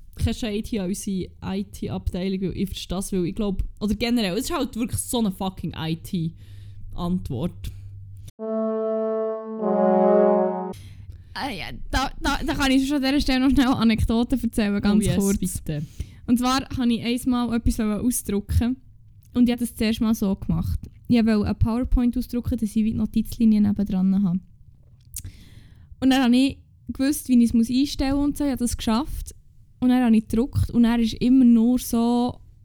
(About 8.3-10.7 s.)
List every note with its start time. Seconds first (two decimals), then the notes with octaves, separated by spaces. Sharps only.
8.41 A3
9.60 F#3 G#3